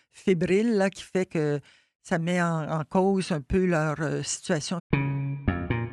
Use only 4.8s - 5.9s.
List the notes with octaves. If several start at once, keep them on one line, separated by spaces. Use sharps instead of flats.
C#3
F2
A#2